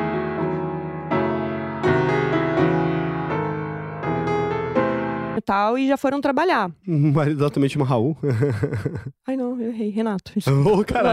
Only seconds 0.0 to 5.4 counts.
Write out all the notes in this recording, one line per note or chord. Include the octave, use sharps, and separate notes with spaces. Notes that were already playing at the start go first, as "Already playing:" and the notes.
Already playing: E2 D#3 A3 E4 G#4
F#4
E2 D#3 F#3 E4
F#2 C#3 F#3 A3 E4
C2 C3 D#3 F#4
G#4
E4
E2 C#3 E3 F#4
G#1 G#2 D#3 A4
E1 E2 C3 E3 G#4
G#4
A4
E2 C3 E3 A3 C5